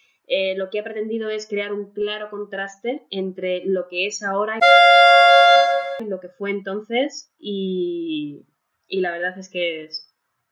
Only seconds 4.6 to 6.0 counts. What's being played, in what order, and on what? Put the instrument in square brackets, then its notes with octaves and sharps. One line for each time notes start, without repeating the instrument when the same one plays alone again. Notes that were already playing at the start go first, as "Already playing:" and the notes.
[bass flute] C#5 [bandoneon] F5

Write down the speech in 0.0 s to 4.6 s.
eh, lo que ha pretendido es crear un claro contraste entre lo que es ahora